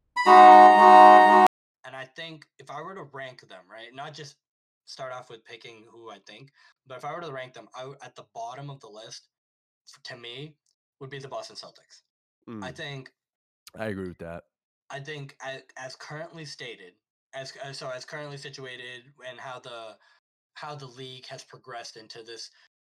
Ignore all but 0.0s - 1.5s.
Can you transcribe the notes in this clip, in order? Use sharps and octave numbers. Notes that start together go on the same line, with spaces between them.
B5
G#3 D#4 F#4 A#5
A#5
G#3 D#4 F#4
G#3 D#4 F#4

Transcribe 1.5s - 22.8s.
And I think if I were to rank them, right, not just start off with picking who I think, but if I were to rank them, I, at the bottom of the list, to me, would be the Boston Celtics. Mm, I think. I, agree with that. I think as, currently stated, as uh, so as currently situated, and how the how the league has progressed into this